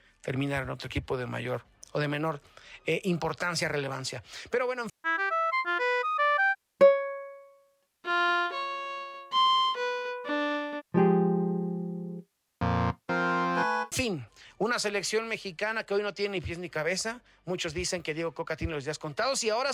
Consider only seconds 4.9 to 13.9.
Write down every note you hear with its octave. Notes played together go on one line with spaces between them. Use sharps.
E4
G4
E5
C6
F4
B4
D#6
D5
G5
C#5
F4
C#5
C6
B4
D4
F3 G#3 G4 G#4
F2 A#2
F3 C4 A#4
A3 B4 G#5